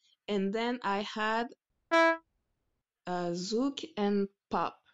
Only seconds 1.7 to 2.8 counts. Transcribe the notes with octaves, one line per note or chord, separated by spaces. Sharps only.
E4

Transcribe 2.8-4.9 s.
uh, Zouk and pop